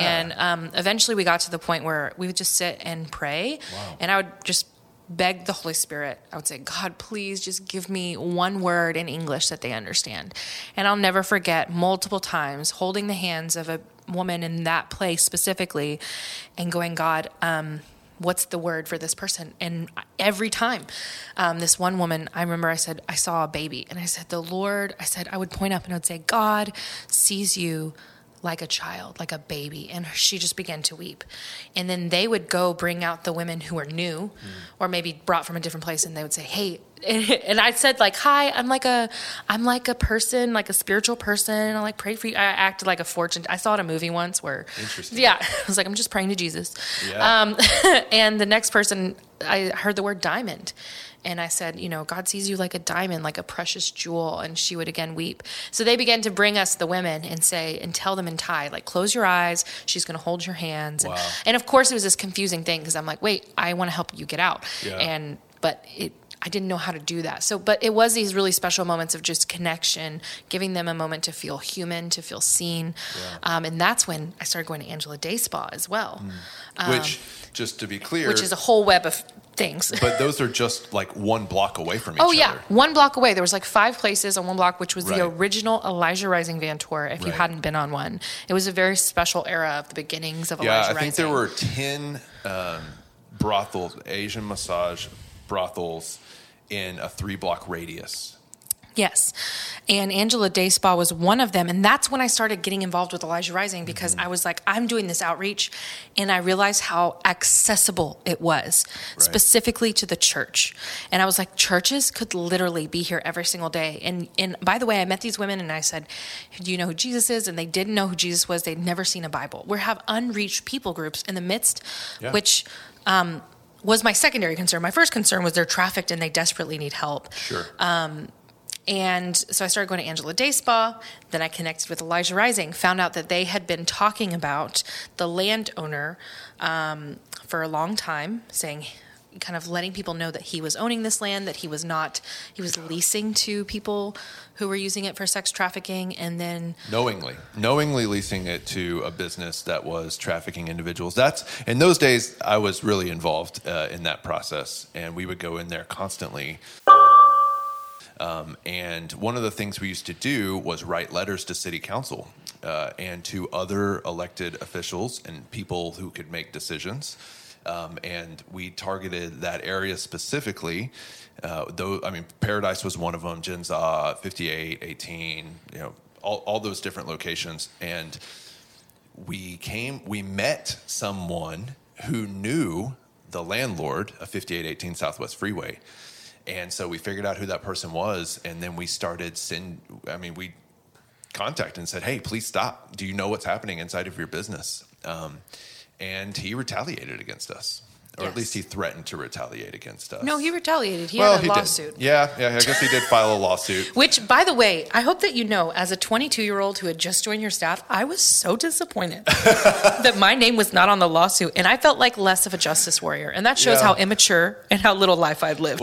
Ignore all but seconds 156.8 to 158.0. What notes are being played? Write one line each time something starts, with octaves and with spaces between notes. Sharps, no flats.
C#5 D6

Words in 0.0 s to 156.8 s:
And um, eventually we got to the point where we would just sit and pray. Wow. And I would just beg the Holy Spirit. I would say, God, please just give me one word in English that they understand. And I'll never forget multiple times holding the hands of a woman in that place specifically and going, God, um, what's the word for this person? And every time, um, this one woman, I remember I said, I saw a baby. And I said, The Lord, I said, I would point up and I would say, God sees you like a child, like a baby. And she just began to weep. And then they would go bring out the women who were new mm. or maybe brought from a different place and they would say, Hey, and I said like, hi, I'm like a, I'm like a person, like a spiritual person. I like pray for you. I acted like a fortune. I saw it in a movie once where, yeah, I was like, I'm just praying to Jesus. Yeah. Um, and the next person, I heard the word diamond. And I said, you know, God sees you like a diamond, like a precious jewel. And she would again weep. So they began to bring us the women and say, and tell them in Thai, like, close your eyes. She's going to hold your hands. Wow. And, and, of course, it was this confusing thing because I'm like, wait, I want to help you get out. Yeah. And, but it, I didn't know how to do that. So, but it was these really special moments of just connection, giving them a moment to feel human, to feel seen. Yeah. Um, and that's when I started going to Angela Day Spa as well. Mm. Um, which, just to be clear, which is a whole web of things. but those are just like one block away from each other. oh, other. yeah. One block away. There was like five places on one block, which was right. the original Elijah Rising van tour, if right. you hadn't been on one. It was a very special era of the beginnings of yeah, Elijah Rising. Yeah, I think there were 10 um, brothels, Asian massage brothels in a three block radius. Yes. And Angela Day Spa was one of them. And that's when I started getting involved with Elijah Rising because mm-hmm. I was like, I'm doing this outreach. And I realized how accessible it was, right. specifically to the church. And I was like, churches could literally be here every single day. And, and by the way, I met these women and I said, Do you know who Jesus is? And they didn't know who Jesus was. They'd never seen a Bible. We have unreached people groups in the midst, yeah. which um, was my secondary concern. My first concern was they're trafficked and they desperately need help. Sure. Um, and so I started going to Angela Day Spa. Then I connected with Elijah Rising, found out that they had been talking about the landowner um, for a long time, saying, kind of letting people know that he was owning this land, that he was not, he was leasing to people who were using it for sex trafficking, and then knowingly, knowingly leasing it to a business that was trafficking individuals. That's in those days, I was really involved uh, in that process, and we would go in there constantly.